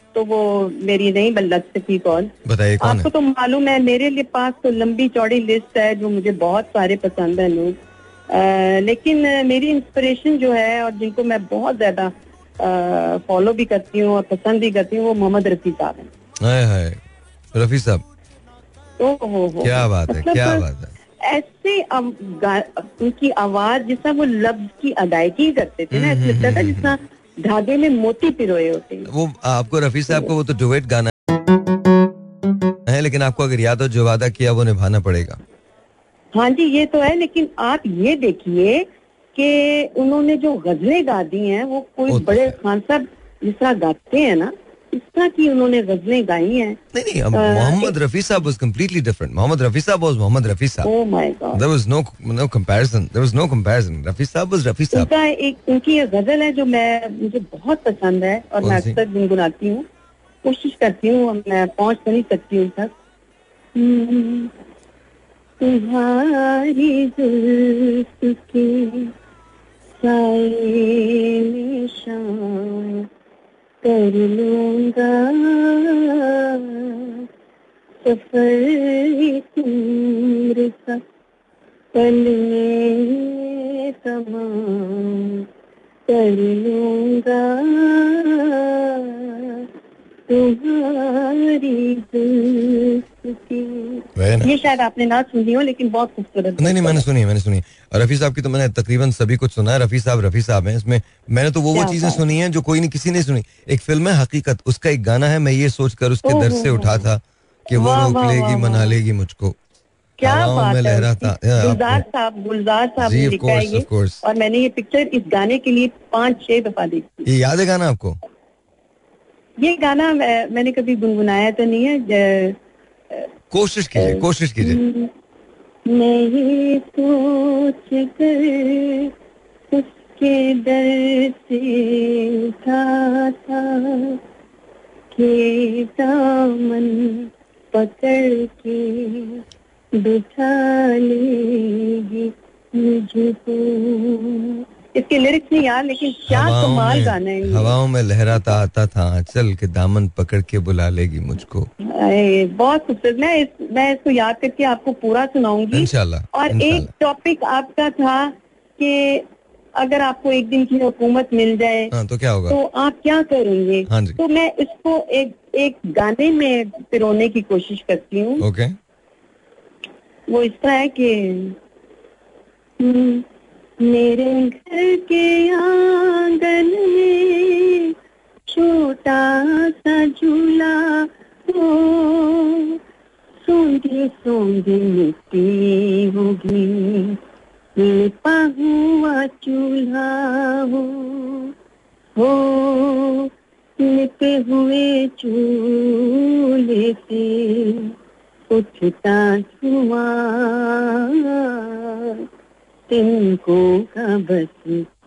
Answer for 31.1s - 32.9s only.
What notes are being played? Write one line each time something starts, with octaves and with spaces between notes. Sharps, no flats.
E3
F#3
F#3
F#3
G3
F#3